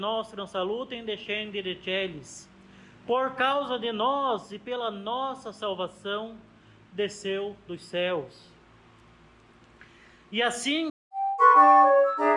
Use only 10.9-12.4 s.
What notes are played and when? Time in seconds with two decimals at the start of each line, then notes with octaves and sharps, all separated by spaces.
11.14 G5
11.38 A4 B4 C6 C#6
11.55 D4 G5 C#6
11.82 C#5
12.03 E6
12.18 D4 G#4 E5 A#5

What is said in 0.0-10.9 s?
nostram salutem descende de celis. Por causa de nós e pela nossa salvação, desceu dos céus. E assim,